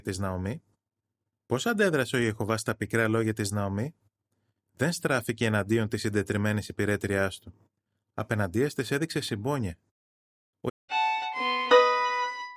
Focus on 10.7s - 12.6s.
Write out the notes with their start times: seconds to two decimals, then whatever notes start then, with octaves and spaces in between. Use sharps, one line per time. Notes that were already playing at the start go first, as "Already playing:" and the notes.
10.90 F#5 A5
11.34 B3 C6
11.71 B4 D#5 B5 D#6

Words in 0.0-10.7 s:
της Ναομή; Πώς αντέδρασε ο Ιεχωβάς στα πικρά λόγια της Ναομή; Δεν στράφηκε εναντίον της συντετριμένης υπηρέτριάς του απέναντία της έδειξε συμπόνια. Ο